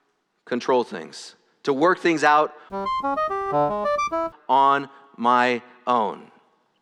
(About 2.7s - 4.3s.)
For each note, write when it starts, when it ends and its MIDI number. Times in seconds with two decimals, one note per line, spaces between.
2.72 2.84 55
2.86 2.99 84
3.03 3.14 61
3.17 3.27 75
3.30 3.51 67
3.51 3.68 50
3.69 3.84 56
3.84 3.95 74
3.98 4.07 86
4.12 4.26 64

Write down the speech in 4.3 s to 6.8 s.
on my own.